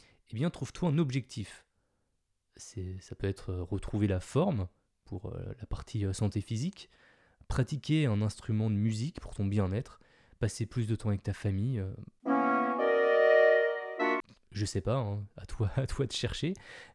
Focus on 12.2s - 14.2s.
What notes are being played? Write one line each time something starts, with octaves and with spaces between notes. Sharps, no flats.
E3 A#3 B3 C#4
F#4 A#4 D5 D#5
A#3 D4 F4 F#4 E5 F#5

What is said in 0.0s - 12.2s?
eh bien trouve-toi un objectif. Ça peut être retrouver la forme pour la partie santé physique, pratiquer un instrument de musique pour ton bien-être, passer plus de temps avec ta famille, euh,